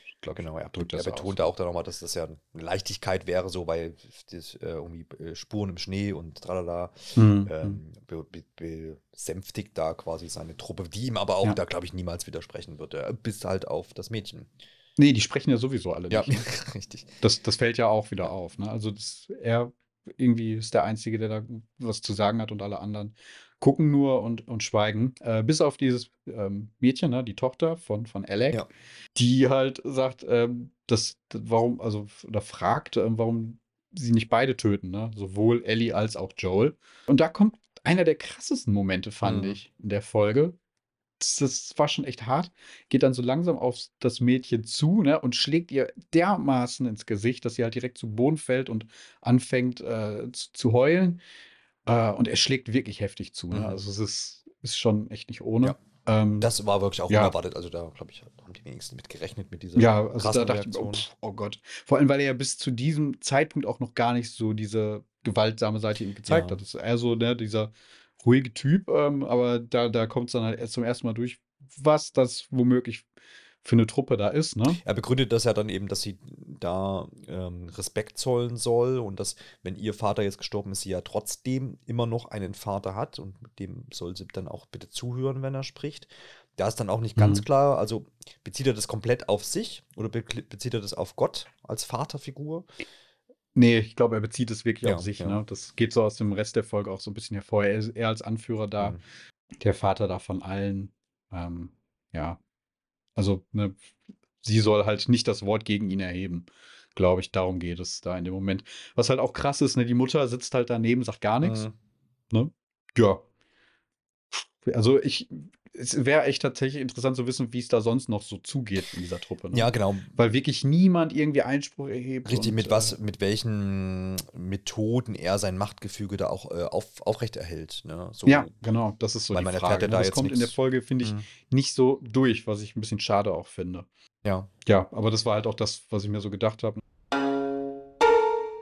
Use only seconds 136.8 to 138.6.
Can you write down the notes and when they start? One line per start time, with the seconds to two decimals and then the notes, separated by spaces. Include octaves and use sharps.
137.12 C#3
138.01 A4 A#4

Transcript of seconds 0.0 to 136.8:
Glaube. Genau, er, er betont auch dann nochmal, dass das ja eine Leichtigkeit wäre, so weil das äh, irgendwie äh, Spuren im Schnee und tralala mhm. ähm, be, be, besänftigt da quasi seine Truppe, die ihm aber auch ja. da, glaube ich, niemals widersprechen würde, bis halt auf das Mädchen. Nee, die sprechen ja sowieso alle nicht. Ja, richtig. Das, das fällt ja auch wieder auf. Ne? Also das, er irgendwie ist der Einzige, der da was zu sagen hat und alle anderen gucken nur und, und schweigen. Äh, bis auf dieses ähm, Mädchen, ne, die Tochter von, von Alec, ja. die halt sagt, ähm, dass, warum, also, oder fragt, ähm, warum sie nicht beide töten, ne? sowohl Ellie als auch Joel. Und da kommt einer der krassesten Momente, fand mhm. ich, in der Folge. Das, war schon echt hart. Geht dann so langsam auf das Mädchen zu ne, und schlägt ihr dermaßen ins Gesicht, dass sie halt direkt zu Boden fällt und anfängt äh, zu, zu, heulen. Äh, und er schlägt wirklich heftig zu. Ne? Mhm. Also es ist, ist schon echt nicht ohne. Ja. Ähm, das war wirklich auch ja. unerwartet. Also da, glaube ich, haben die wenigsten mit gerechnet mit dieser Ja, also da dachte Reaktion. ich, oh, oh, Gott. Vor allem, weil er ja bis zu diesem Zeitpunkt auch noch gar nicht so diese gewaltsame Seite ihm gezeigt ja. hat. Das ist eher so ne, dieser ruhige Typ, ähm, aber da, da kommt es dann halt erst zum ersten Mal durch, was das womöglich für eine Truppe da ist. Ne? Er begründet das ja dann eben, dass sie da ähm, Respekt zollen soll und dass, wenn ihr Vater jetzt gestorben ist, sie ja trotzdem immer noch einen Vater hat und mit dem soll sie dann auch bitte zuhören, wenn er spricht. Da ist dann auch nicht ganz mhm. klar, also bezieht er das komplett auf sich oder be bezieht er das auf Gott als Vaterfigur? Nee, ich glaube, er bezieht es wirklich ja, auf sich. Ja. Ne? Das geht so aus dem Rest der Folge auch so ein bisschen hervor. Er ist eher als Anführer da, mhm. der Vater da von allen. Ähm, ja, also, ne, sie soll halt nicht das Wort gegen ihn erheben. Glaube ich, darum geht es da in dem Moment. Was halt auch krass ist, ne, die Mutter sitzt halt daneben, sagt gar nichts. Mhm. Ne? Ja. Also ich, es wäre echt tatsächlich interessant zu wissen, wie es da sonst noch so zugeht in dieser Truppe. Ne? Ja, genau. Weil wirklich niemand irgendwie Einspruch erhebt. Richtig, und, mit was, äh, mit welchen Methoden er sein Machtgefüge da auch äh, auf, aufrechterhält. Ne? So, ja, genau, das ist so die Frage. Ne? das kommt in der Folge, finde ich, mhm. nicht so durch, was ich ein bisschen schade auch finde. Ja. Ja, aber das war halt auch das, was ich mir so gedacht habe.